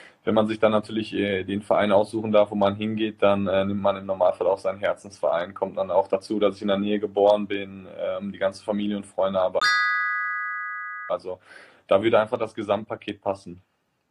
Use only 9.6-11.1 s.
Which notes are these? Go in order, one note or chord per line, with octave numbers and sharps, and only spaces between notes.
D#6 F#6 G#6 B6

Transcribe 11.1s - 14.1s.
Also da würde einfach das Gesamtpaket passen.